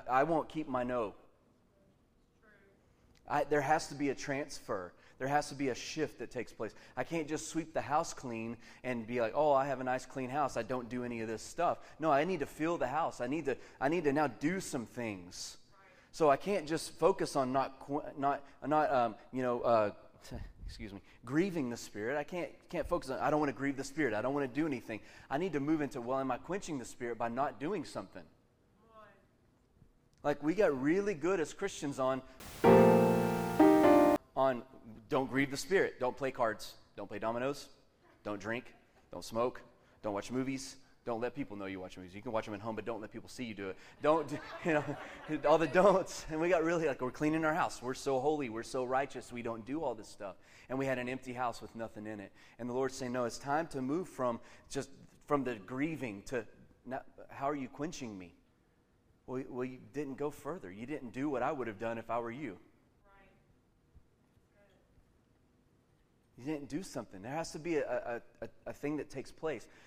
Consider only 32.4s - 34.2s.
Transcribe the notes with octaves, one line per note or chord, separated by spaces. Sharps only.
A#2 F3 A3 G4 A#4
D#4 G4
D4 F4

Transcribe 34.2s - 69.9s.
on don't grieve the Spirit. Don't play cards. Don't play dominoes. Don't drink. Don't smoke. Don't watch movies. Don't let people know you watch movies. You can watch them at home, but don't let people see you do it. Don't, you know, all the don'ts. And we got really like, we're cleaning our house. We're so holy. We're so righteous. We don't do all this stuff. And we had an empty house with nothing in it. And the Lord's saying, no, it's time to move from just from the grieving to how are you quenching me? Well, well, you didn't go further. You didn't do what I would have done if I were you. You didn't do something. There has to be a, a, a, a thing that takes place.